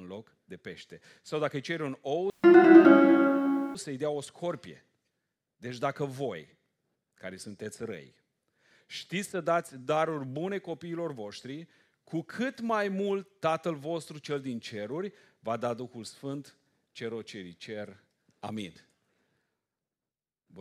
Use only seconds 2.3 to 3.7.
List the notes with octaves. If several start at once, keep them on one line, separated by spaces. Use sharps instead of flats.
F4
F#4
E4
D#4
C#4